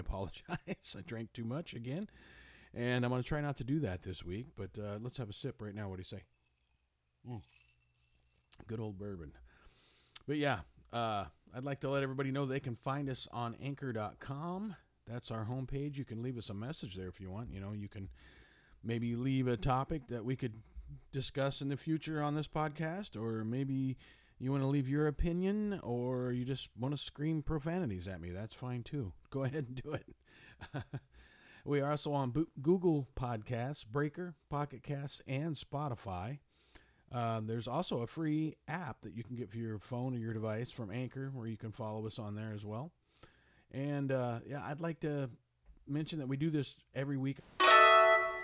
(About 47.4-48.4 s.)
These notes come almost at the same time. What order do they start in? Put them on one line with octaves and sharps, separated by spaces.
F#4 D#5 E5 A4